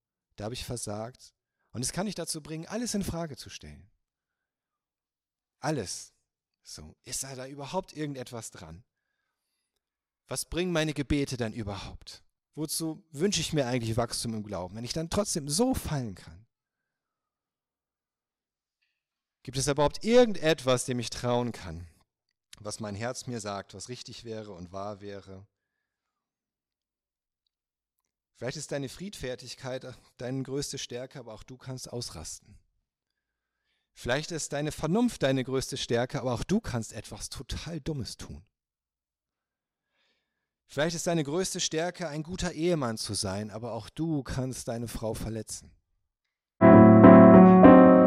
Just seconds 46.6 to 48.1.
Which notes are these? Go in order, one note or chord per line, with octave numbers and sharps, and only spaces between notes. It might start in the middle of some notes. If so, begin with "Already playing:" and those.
Already playing: A2 F#3 C4 E4
A2
F#3 C4 E4
F#3
C4 D#4